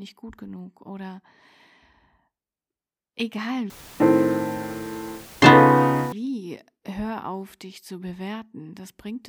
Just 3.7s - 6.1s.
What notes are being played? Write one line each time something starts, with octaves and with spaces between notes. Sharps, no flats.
A2 D#3 C4
C#3 B3 D#4 F4 A5 C6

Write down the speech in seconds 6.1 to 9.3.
wie, hör auf, dich zu bewerten, das bringt